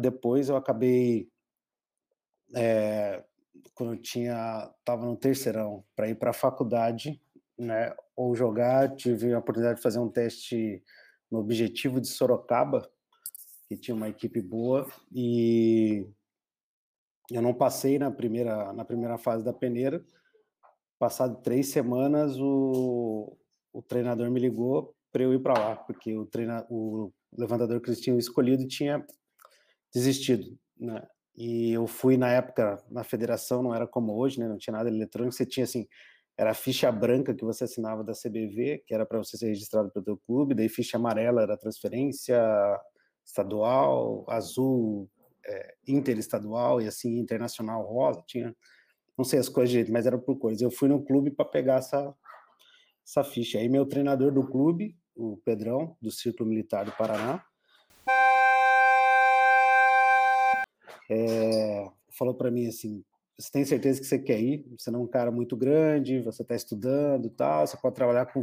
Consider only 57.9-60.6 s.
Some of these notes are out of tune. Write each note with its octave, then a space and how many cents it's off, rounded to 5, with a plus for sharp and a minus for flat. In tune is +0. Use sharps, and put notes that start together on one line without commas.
C5 +0 G5 +0